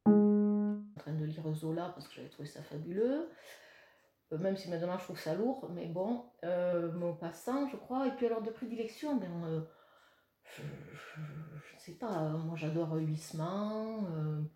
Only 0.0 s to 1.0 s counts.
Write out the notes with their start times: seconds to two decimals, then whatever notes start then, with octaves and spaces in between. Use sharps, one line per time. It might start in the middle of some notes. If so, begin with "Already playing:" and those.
0.06 G#3